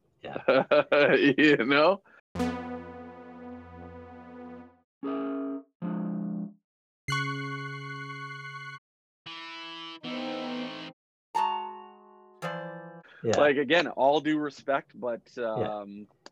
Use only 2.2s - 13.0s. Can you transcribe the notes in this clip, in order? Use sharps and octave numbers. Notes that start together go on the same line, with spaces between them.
F2 B3
C#4 G#4 A#4 E5
F3 G#3 D4
C#3 C#6 F#6 C7
E3
E3 A3 B3 C4 D#4
G#3 F#4 A5 A#5
E3 F3 C5 D5